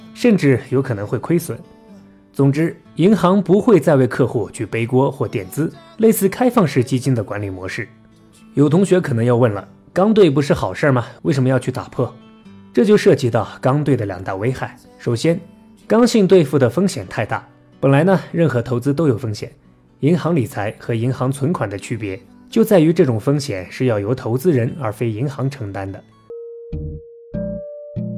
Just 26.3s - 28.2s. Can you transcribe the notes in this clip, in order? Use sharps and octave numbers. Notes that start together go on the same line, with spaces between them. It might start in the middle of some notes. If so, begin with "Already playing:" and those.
Already playing: A#4
F1 D#2 D3
A#1 A#2 F3 G#3 D5
A#2 F3 G#3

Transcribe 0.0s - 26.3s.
甚至有可能会亏损。总之，银行不会再为客户去背锅或垫资，类似开放式基金的管理模式。有同学可能要问了，刚兑不是好事吗？为什么要去打破？这就涉及到刚兑的两大危害。首先，刚性兑付的风险太大。本来呢，任何投资都有风险，银行理财和银行存款的区别就在于这种风险是要由投资人而非银行承担的，